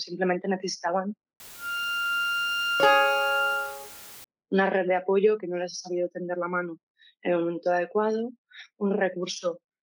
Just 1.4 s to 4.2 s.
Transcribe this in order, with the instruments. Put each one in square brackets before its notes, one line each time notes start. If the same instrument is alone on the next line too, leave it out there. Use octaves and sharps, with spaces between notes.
[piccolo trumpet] F6
[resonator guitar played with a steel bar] G#4 C#5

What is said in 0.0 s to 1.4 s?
Simplemente necesitaban